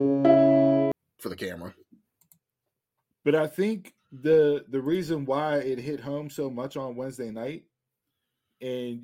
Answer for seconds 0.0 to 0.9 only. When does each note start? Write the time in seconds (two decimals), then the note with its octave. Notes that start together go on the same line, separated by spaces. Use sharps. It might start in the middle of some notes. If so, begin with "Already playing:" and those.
Already playing: C#3
0.25 E4